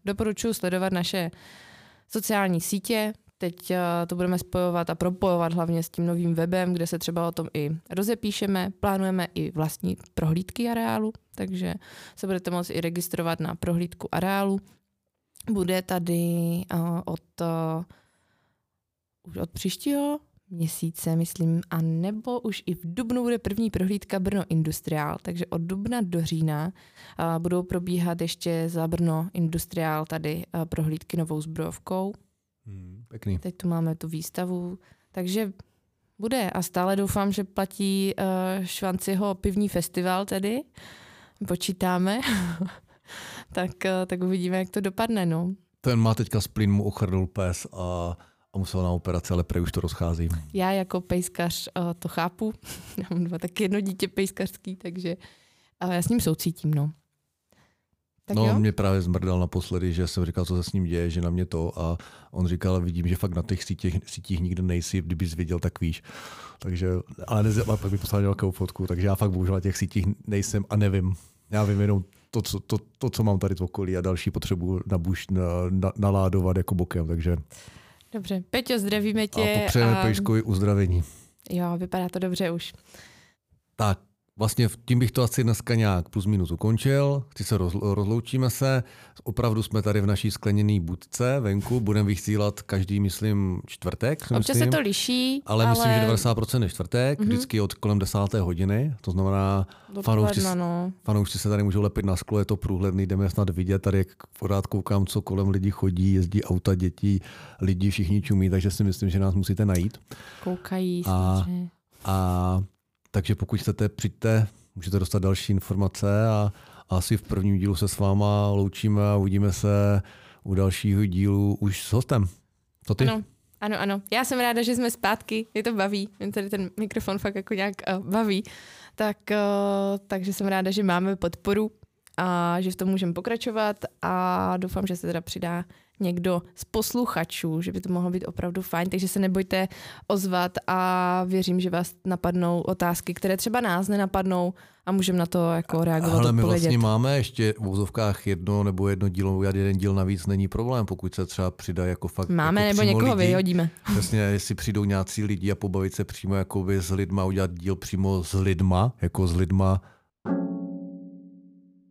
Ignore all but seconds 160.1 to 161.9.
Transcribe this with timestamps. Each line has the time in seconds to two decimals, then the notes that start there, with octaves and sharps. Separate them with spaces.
160.25 F3 F#3 A3 C4 C#4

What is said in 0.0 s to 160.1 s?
Doporučuji sledovat naše sociální sítě, teď eh, to budeme spojovat a propojovat hlavně s tím novým webem, kde se třeba o tom i rozepíšeme. Plánujeme i vlastní prohlídky areálu, takže se budete moct i registrovat na prohlídku areálu bude tady uh, od, uh, už od příštího měsíce, myslím, a nebo už i v Dubnu bude první prohlídka Brno Industriál, takže od Dubna do října uh, budou probíhat ještě za Brno Industriál tady uh, prohlídky novou zbrojovkou. Hmm, pěkný. Teď tu máme tu výstavu, takže bude a stále doufám, že platí uh, Švanciho pivní festival tedy. Počítáme. tak, eh, tak uvidíme, jak to dopadne. No. Ten má teďka splín mu ochrnul pes a, a musel na operaci, ale prej už to rozchází. Já jako pejskař uh, to chápu. Já mám dva taky jedno dítě pejskařský, takže uh, já s ním soucítím, no. Tak no, jo? mě právě zmrdal naposledy, že jsem říkal, co se s ním děje, že na mě to a on říkal, vidím, že fakt na těch sítích, sítích nikdo nejsi, kdybys viděl, tak víš. Takže, ale ne, a pak mi poslal nějakou fotku, takže já fakt bohužel na těch sítích nejsem a nevím. Já vím jenom to, co, to, to, co mám tady v okolí a další potřebu nabuš, na, na, naládovat jako bokem, takže... Dobře, Peťo, zdravíme tě. A popřejeme a... Pejškovi uzdravení. Jo, vypadá to dobře už. Tak, Vlastně tím bych to asi dneska nějak plus minus ukončil. Chci se rozloučíme se. Opravdu jsme tady v naší skleněné budce venku. Budeme vysílat každý, myslím, čtvrtek. Občas myslím, se to liší. Ale, ale... myslím, že 90% je čtvrtek, mm-hmm. vždycky od kolem 10. hodiny. To znamená, fanoušci, no. fanoušci se tady můžou lepit na sklo, je to průhledný, jdeme snad vidět. Tady jak pořád koukám, co kolem lidí chodí, jezdí auta, děti, lidi, všichni čumí, takže si myslím, že nás musíte najít. Koukají. A, a takže pokud chcete, přijďte, můžete dostat další informace a asi v prvním dílu se s váma loučíme a uvidíme se u dalšího dílu už s hostem. Co ty? Ano, ano, ano. Já jsem ráda, že jsme zpátky, je to baví, mě tady ten mikrofon fakt jako nějak uh, baví, tak, uh, takže jsem ráda, že máme podporu a že v tom můžeme pokračovat a doufám, že se teda přidá někdo z posluchačů, že by to mohlo být opravdu fajn, takže se nebojte ozvat a věřím, že vás napadnou otázky, které třeba nás nenapadnou a můžeme na to jako reagovat. Ale my vlastně máme ještě v úzovkách jedno nebo jedno dílo, jeden díl navíc není problém, pokud se třeba přidá jako fakt. Máme jako nebo někoho lidi, vyhodíme. Přesně, jestli přijdou nějací lidi a pobavit se přímo jakoby s lidma, udělat díl přímo s lidma, jako s lidma,